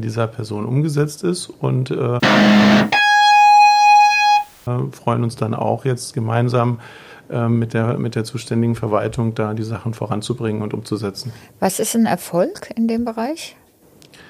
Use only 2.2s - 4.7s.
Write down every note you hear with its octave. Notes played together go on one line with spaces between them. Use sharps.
C2 G#2
G#5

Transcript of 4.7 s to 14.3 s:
freuen uns dann auch jetzt gemeinsam äh, mit, der, mit der zuständigen Verwaltung da die Sachen voranzubringen und umzusetzen. Was ist ein Erfolg in dem Bereich?